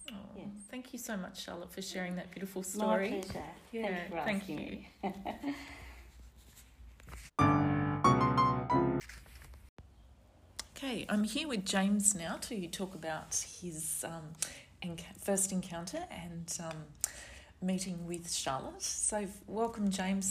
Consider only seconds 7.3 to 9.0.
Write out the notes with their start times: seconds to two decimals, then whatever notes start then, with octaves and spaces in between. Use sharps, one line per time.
7.39 A1 G2 D3 D6
8.04 C#2 B2 F#3 C#6
8.21 C6
8.37 C6
8.70 C#2 C3 F3 B5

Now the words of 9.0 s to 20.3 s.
Okay, I'm here with James now to talk about his um, enc- first encounter and um, meeting with Charlotte. So, welcome, James.